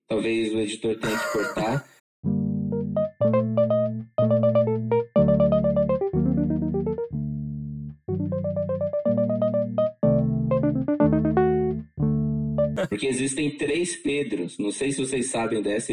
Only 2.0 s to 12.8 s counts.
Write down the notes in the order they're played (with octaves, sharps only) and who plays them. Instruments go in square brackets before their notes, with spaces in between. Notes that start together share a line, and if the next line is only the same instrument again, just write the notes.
[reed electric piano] F#2 D3 G3 A#3
A#4
D#5
A#2 D5
A3
C5
D5
D#5
A#2 A3 D#5
D5
D5
D5
A4
A#4
D2 D3 F#3 A3 D5
D5
D5
D#5
D5
D5
C5
G4
D#2 D#3 F#3 A#3 F#4
C4
D4
D#4
D#4
G4
A4
A#4
D2 D3 A3
G2 D#3 F#3 F#4
D4
C5
D5
D5
C5
D5
D5
A#2 G3 A#3 D5
D5
D#5
D#5
D5
D#5
C2 C3 D#3 A3 D5
C5
D4
C4
D4
D#2 D#3 A3 D4
D#4
D#4
F#4
D2 D3 A3
D5